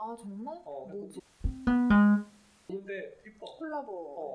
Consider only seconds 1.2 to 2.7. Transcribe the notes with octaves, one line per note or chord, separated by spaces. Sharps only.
C4
B3
G#3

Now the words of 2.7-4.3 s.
보는데 이뻐. 콜라보.